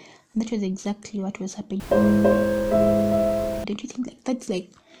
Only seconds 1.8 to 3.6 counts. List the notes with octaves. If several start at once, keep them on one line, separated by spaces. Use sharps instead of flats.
G#2 E3 G#3 C5
C5
C#5
G#2 E3 G#3 E5
E5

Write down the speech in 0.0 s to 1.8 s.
And that was exactly what was happening.